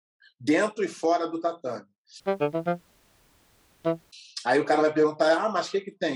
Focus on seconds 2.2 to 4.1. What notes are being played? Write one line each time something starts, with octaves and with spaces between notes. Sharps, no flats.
G3
D3
E3
F3
E3